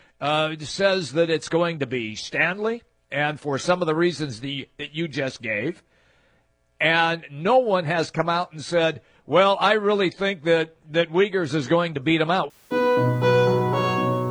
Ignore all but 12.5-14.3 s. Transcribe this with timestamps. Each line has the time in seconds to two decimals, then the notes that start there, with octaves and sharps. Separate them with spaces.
12.71 B3 B4
12.97 B2
13.22 F#3 B4
13.47 F#3
13.73 F#3 C#5
13.98 B2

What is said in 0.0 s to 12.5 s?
uh, says that it's going to be Stanley, and for some of the reasons the, that you just gave. And no one has come out and said, well, I really think that, that Wiegers is going to beat him out.